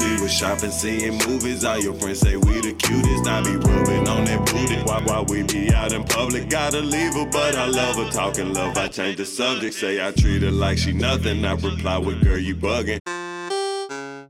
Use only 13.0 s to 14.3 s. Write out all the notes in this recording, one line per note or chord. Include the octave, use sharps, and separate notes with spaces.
F3
G4
C#3